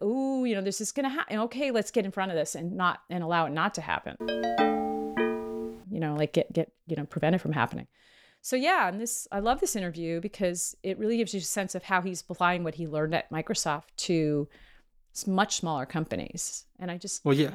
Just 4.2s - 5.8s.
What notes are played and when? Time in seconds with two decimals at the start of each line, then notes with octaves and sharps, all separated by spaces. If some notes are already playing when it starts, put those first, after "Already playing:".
Already playing: A#3 F4 A4
4.28 D5
4.43 F5
4.58 A3 D4 A4 G5
5.17 A#3 F4 A4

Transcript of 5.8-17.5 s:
You know, like get get you know prevent it from happening. So yeah, and this I love this interview because it really gives you a sense of how he's applying what he learned at Microsoft to much smaller companies. And I just, well, yeah.